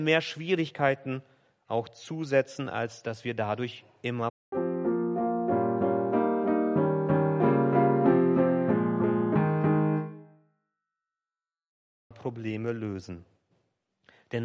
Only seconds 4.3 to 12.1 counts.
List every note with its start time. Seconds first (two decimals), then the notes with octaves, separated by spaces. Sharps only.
4.52 F3 C4 G4
4.85 F3 A#3 F4
5.16 F3 A#3 F4
5.48 A#2 G3 A#3 C#4 F4
5.81 A#2 G3 A#3 C#4 F4
6.12 G3 A#3 D#4
6.44 G3 A#3 D#4
6.76 D#3 G3 C#4
7.09 D#3 G3 C#4
7.40 C#3 G3 A#3 F4
7.72 C#3 G3 A#3 F4
8.04 C3 F3 C4 G4
8.36 C3 F3 C4 G4
8.68 A#2 F3 G#3
9.00 A#2 F3 G#3
9.32 D#3 G#3 D#4
9.64 D#3 G#3 D#4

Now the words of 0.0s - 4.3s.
mehr Schwierigkeiten auch zusetzen, als dass wir dadurch immer